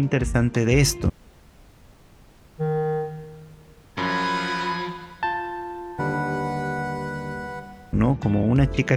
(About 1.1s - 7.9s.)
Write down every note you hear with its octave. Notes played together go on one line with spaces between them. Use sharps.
D#3
F#2 F3 E4 F#5 G#5 B5
F4 A5 G6
D#2 D3 G3 B4 F#5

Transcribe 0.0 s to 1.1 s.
interesante de esto,